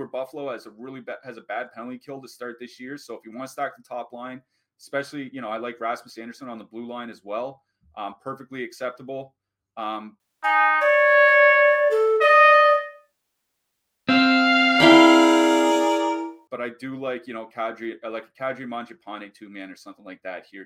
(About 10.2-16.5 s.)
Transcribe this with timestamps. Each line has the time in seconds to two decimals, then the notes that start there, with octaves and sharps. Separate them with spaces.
10.44 D#4 G#5
10.81 C#5 D5
11.91 A4
12.21 D5 D#5
14.09 C4 F5
14.80 E4 G#4 A#4 D5 G5 B5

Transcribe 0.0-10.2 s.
where Buffalo has a really ba- has a bad penalty kill to start this year. So if you want to stack the top line, especially you know I like Rasmus Andersson on the blue line as well, um, perfectly acceptable. Um,